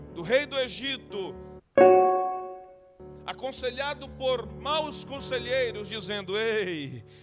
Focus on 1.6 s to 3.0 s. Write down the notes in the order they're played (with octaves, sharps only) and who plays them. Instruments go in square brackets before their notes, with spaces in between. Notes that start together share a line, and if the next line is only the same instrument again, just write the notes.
[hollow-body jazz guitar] F#4 C#5